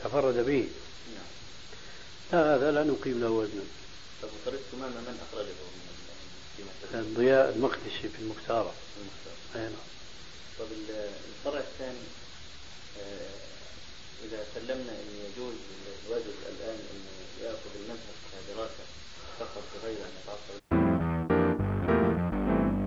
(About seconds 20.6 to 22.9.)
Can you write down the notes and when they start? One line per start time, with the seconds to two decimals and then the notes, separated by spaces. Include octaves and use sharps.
20.71 E2 A2 G3 C4 E4
20.85 F2
21.00 E2
21.30 F2 E3 A#3 D4 G4 A#4
21.59 G1 G2
21.82 F2
21.88 E2 A#2 A3 E4 G4 A#4
22.03 F2
22.09 E2
22.17 F2
22.32 G1 G2
22.47 E3 A3 C4